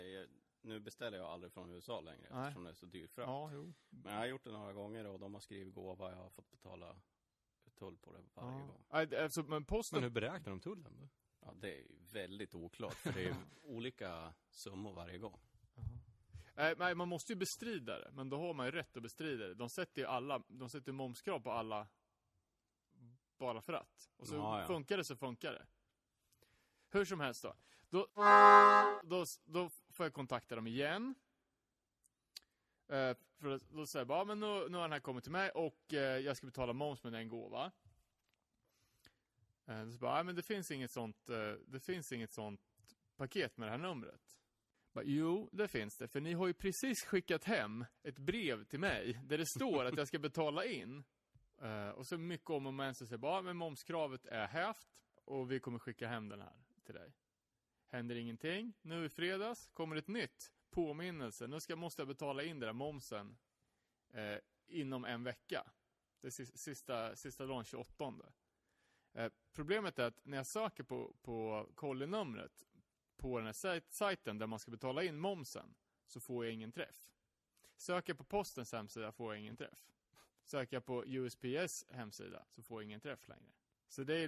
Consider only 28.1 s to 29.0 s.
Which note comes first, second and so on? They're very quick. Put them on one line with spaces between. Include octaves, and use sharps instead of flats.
G#3 G#4 G4 C4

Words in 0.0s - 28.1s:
är, nu beställer jag aldrig från USA längre Nej. eftersom det är så dyrt frakt. Ja, jo. Men jag har gjort det några gånger och de har skrivit gåva. Jag har fått betala tull på det varje Ja. gång. Nej, Alltså, men posten... Men hur beräknar de tullen då? Ja, det är ju väldigt oklart. För det är olika summor varje gång. Nej, nej, man måste ju bestrida det. Men då har man ju rätt att bestrida det. De sätter ju alla, de sätter momskrav på alla bara för att. Och så Ja, ja. funkar det så funkar det. Hur som helst då. Då,